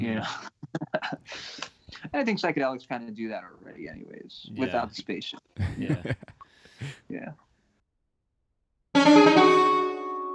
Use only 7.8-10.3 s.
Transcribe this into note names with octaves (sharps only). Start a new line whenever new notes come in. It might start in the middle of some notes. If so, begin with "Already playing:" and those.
C#4
D4
G#4
D#4
F#4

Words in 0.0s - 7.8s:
You know. And I think psychedelics kind of do that already, anyways, Yeah. without the spaceship. Yeah. Yeah.